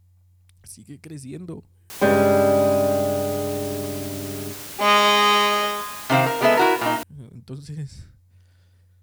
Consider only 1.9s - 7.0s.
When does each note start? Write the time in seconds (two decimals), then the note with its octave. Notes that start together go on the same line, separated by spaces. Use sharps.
2.01 G2 C#3 G3 G#3
4.80 G#3 D#5
6.10 C3 D#3 C4 F5
6.26 A#4
6.41 G3 G#3 B3 G#4 A4 E5
6.57 E4 F#4 A#4
6.81 A#2 D#4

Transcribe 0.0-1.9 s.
Sigue creciendo.